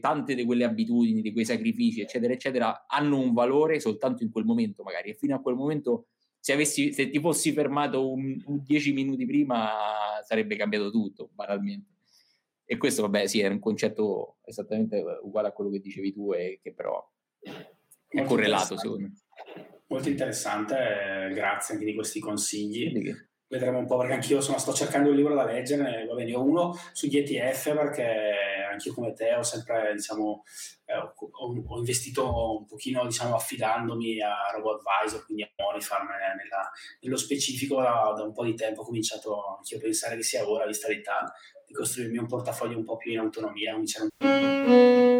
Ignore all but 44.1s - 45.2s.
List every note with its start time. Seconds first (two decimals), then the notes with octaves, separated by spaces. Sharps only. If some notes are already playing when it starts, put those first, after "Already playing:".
44.22 C#4
44.65 B3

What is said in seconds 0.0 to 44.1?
tante di quelle abitudini, di quei sacrifici, eccetera, eccetera, hanno un valore soltanto in quel momento magari e fino a quel momento se, avessi, se ti fossi fermato un, un dieci minuti prima sarebbe cambiato tutto, banalmente. E questo, vabbè, sì, era un concetto esattamente uguale a quello che dicevi tu e che però è correlato secondo me. Molto interessante, eh, grazie anche di questi consigli. Vedremo un po' perché anch'io insomma, sto cercando un libro da leggere, va bene, ho uno sugli ETF perché anch'io come te ho sempre diciamo, eh, ho, ho, investito un pochino diciamo, affidandomi a RoboAdvisor, quindi a Monifarm nella, nello specifico da, da, un po' di tempo ho cominciato anch'io a pensare che sia ora, vista l'età, di costruirmi un portafoglio un po' più in autonomia, cominciare un